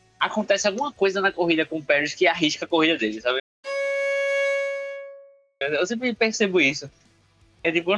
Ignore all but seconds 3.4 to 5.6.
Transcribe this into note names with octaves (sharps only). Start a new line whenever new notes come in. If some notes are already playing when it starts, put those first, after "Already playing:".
C#5